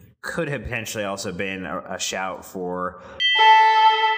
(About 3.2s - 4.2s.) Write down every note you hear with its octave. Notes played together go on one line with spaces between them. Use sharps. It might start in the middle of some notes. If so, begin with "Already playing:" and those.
Already playing: B6 E7 G7
A4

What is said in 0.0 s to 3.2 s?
could have potentially also been a, a, shout for